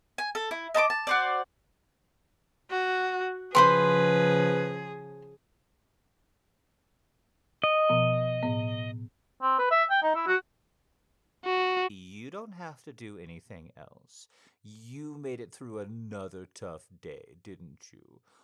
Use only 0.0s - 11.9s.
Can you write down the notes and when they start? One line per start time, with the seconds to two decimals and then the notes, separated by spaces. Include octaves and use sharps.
0.18 G#5
0.35 A4
0.51 E4
0.74 D#5 A5 B5 D6
0.90 A5
1.07 F#4 C5 D5
2.70 F#4
3.55 C#3 F3 G#4 B4 C5 B5 C6
7.64 D#5
7.89 B2 F3 B3
8.43 A2 B3
9.42 C4
9.59 B4
9.71 E5
9.90 G5
10.03 D#4
10.15 E4
10.27 F#4
11.45 F#4